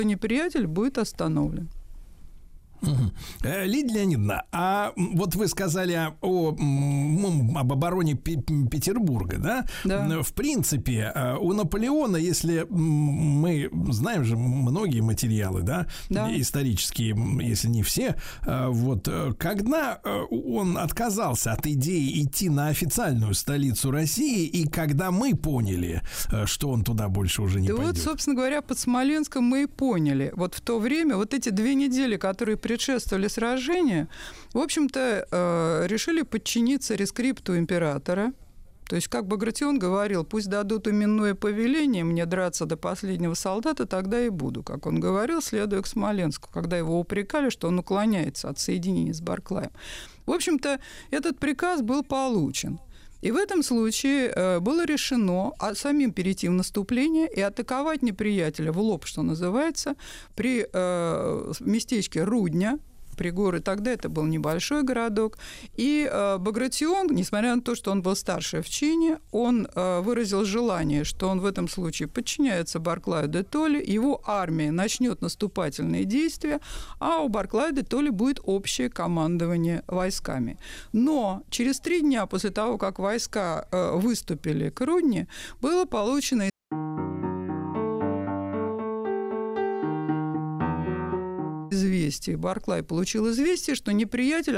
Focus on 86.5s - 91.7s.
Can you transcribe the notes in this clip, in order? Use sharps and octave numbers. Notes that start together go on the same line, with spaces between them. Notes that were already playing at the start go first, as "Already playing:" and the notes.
D#3
F#2
F#2
D#3
A3
G2
G2
A3
A3
G4
A3
G4
D#3
D#3
D#3
E2
F#3
F#3
D#3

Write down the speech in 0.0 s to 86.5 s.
неприятель будет остановлен. Э, Лидия Леонидовна, а вот вы сказали о, об обороне Петербурга, да? Да. В принципе, э, у Наполеона, если мы знаем же многие материалы, да, Да. исторические, если не все, э, вот когда он отказался от идеи идти на официальную столицу России, и когда мы поняли, что он туда больше уже не Да вот, пойдет. собственно говоря, под Смоленском мы и поняли. Вот в то время, вот эти две недели, которые предшествовали сражению, в общем-то, э, решили подчиниться рескрипту императора. То есть, как Багратион говорил, пусть дадут именное повеление мне драться до последнего солдата, тогда и буду. Как он говорил, следуя к Смоленску, когда его упрекали, что он уклоняется от соединения с Барклаем. В общем-то, этот приказ был получен. И в этом случае э, было решено а самим перейти в наступление и атаковать неприятеля в лоб, что называется, при э, местечке Рудня, Пригоры, тогда это был небольшой городок. И э, Багратион, несмотря на то, что он был старше в чине, он э, выразил желание, что он в этом случае подчиняется Барклаю де Толли, его армия начнет наступательные действия, а у Барклая де Толли будет общее командование войсками. Но через три дня после того, как войска э, выступили к Рудне, было получено